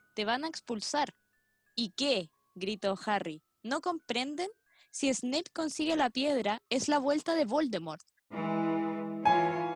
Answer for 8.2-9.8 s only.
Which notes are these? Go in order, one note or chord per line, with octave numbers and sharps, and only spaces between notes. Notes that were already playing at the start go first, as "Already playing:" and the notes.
E3 G#3
E3 F4 C#5 G#5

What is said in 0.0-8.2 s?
Te van a expulsar. ¿Y qué? Gritó Harry. ¿No comprenden? Si Snape consigue la piedra, es la vuelta de Voldemort.